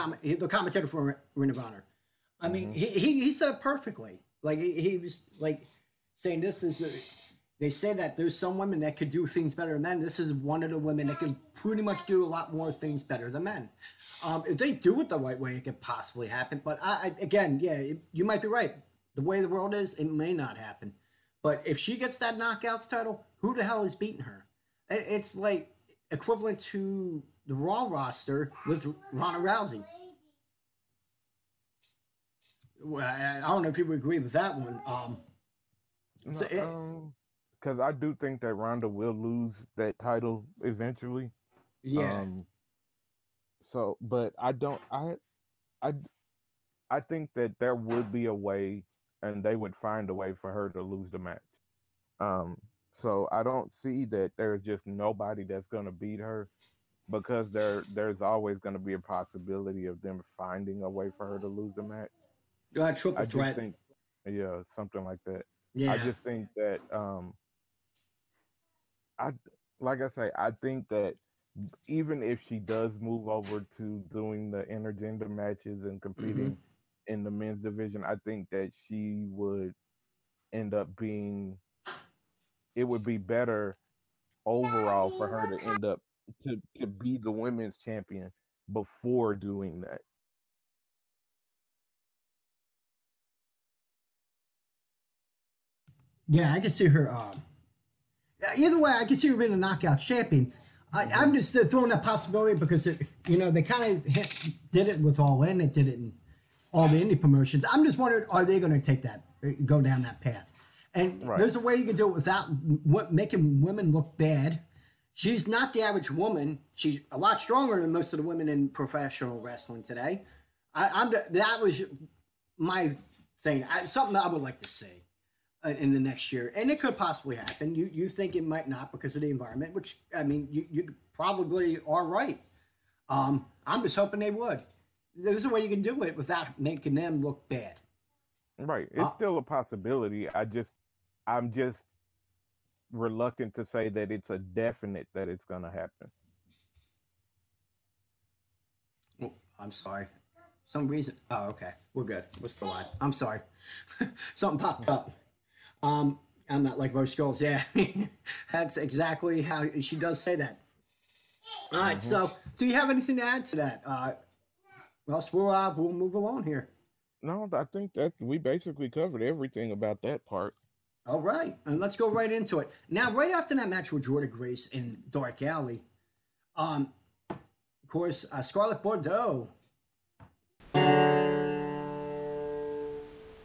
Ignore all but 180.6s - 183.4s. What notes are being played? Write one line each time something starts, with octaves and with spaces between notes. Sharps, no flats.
D3 F#3 G#4 A#5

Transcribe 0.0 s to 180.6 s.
comment, the commentator for Ring of Honor. I mean, mm-hmm. he, he, he said it perfectly. Like he, he was like saying this is. A, they say that there's some women that could do things better than men. This is one of the women that can pretty much do a lot more things better than men. Um, if they do it the right way, it could possibly happen. But I, I, again, yeah, it, you might be right. The way the world is, it may not happen. But if she gets that knockouts title, who the hell is beating her? It, it's like equivalent to the Raw roster with Ronda Rousey. Well, I, I don't know if people agree with that one. Um, so it, um, because I do think that Ronda will lose that title eventually. Yeah. Um, so, but I don't. I, I, I think that there would be a way, and they would find a way for her to lose the match. Um. So I don't see that there's just nobody that's going to beat her, because there there's always going to be a possibility of them finding a way for her to lose the match. Got triple threat. Think, yeah, something like that. Yeah. I just think that um I like I say, I think that even if she does move over to doing the intergender matches and competing mm-hmm. in the men's division, I think that she would end up being it would be better overall for her to end up to, to be the women's champion before doing that. Yeah, I can see her um, either way, I can see her being a knockout champion. I, am just throwing that possibility because it, you know they kind of did it with All In, they did it in all the indie promotions. I'm just wondering, are they going to take that, go down that path? And right. there's a way you can do it without what, making women look bad. She's not the average woman. She's a lot stronger than most of the women in professional wrestling today. I, am that was my thing. I, something I would like to see. Uh, in the next year, and it could possibly happen. You you think it might not because of the environment, which I mean, you, you probably are right. Um, I'm just hoping they would. There's a way you can do it without making them look bad. Right. It's Uh, still a possibility. I just, I'm just reluctant to say that it's a definite that it's going to happen. Oh, I'm sorry. Some reason. Oh, okay. We're good. We're still on. I'm sorry. Something popped up. Um, I'm not like most girls. Yeah, that's exactly how she does say that. All right. So, do you have anything to add to that? Uh, else we'll uh, we'll move along here. No, I think that we basically covered everything about that part. All right, and let's go right into it. Now, right after that match with Jordynne Grace in Dark Allie, um, of course, uh, Scarlett Bordeaux,